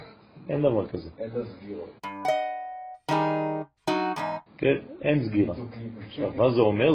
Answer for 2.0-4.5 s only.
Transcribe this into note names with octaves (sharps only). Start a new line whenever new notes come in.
G2
D#5 F#5
D#3 G3 D#4 G#4
F#3 D#4 F#4
E2 G#2 D#4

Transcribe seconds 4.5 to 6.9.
כן, אין סגירה. עכשיו, מה זה אומר?